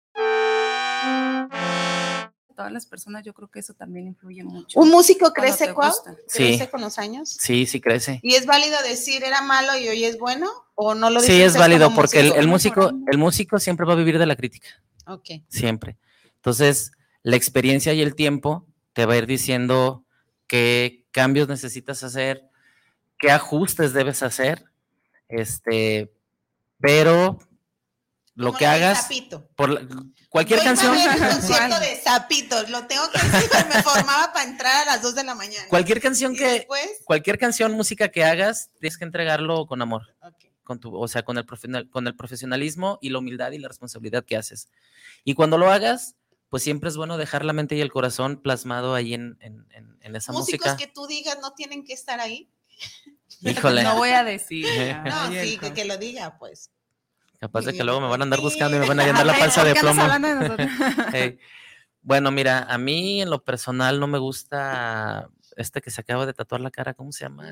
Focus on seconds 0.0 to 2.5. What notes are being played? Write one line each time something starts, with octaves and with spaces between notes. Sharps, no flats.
B3 F#4 A4 G5
C4
F3 A3 C4 C#4